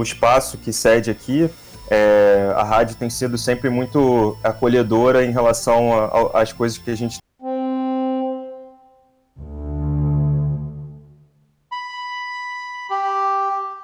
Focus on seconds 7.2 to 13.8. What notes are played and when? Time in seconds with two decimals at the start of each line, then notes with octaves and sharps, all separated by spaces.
7.42 C4
9.40 D2
11.72 B5
12.90 G4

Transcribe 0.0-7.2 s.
espaço que cede aqui. É, a rádio tem sido sempre muito acolhedora em relação às coisas que a gente